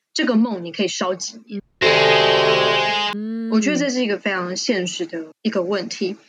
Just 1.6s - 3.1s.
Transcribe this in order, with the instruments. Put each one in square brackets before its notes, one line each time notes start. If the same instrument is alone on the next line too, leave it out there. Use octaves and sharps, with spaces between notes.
[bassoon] C3 [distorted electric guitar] G#3 [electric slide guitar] F#4 D5 [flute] A4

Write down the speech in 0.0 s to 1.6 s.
这个梦你可以烧几年？